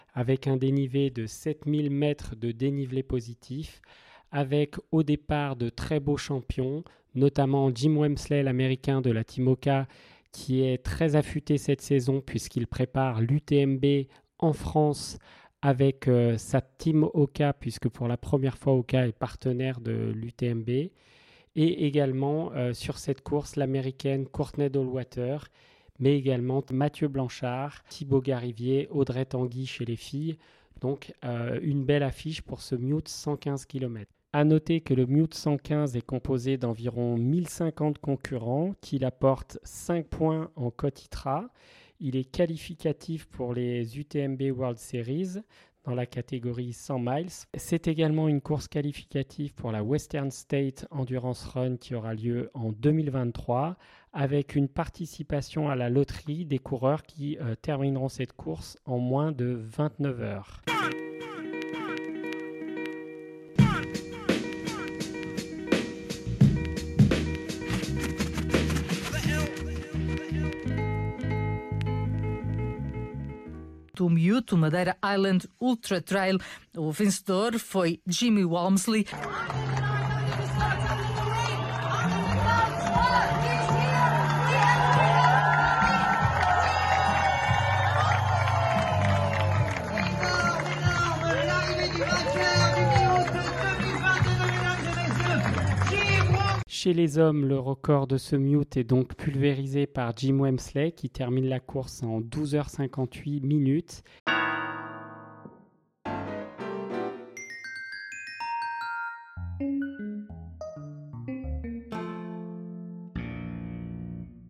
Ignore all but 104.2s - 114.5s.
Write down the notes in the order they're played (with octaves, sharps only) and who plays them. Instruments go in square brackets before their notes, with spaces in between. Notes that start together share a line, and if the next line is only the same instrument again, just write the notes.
[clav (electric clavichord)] A2 D#3 B3 E4 C#5 A#5
[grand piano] G1 D#3 A3 C#4 F4 A5
G#3 D#4 B4
C#5
C3 G3 A3 G4 A#4
A#2 B3 D4 E4 F#4 G4
[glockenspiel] C7
A#6
G6
G6
G#6
D#7
A#6
A#5
G6
F6
[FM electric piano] F2
C#4
F#6
G#3
E2
D#5
D3
A#2
C4
D2
A#3
[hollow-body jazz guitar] F3 A3
[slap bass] A#1 E2 A#2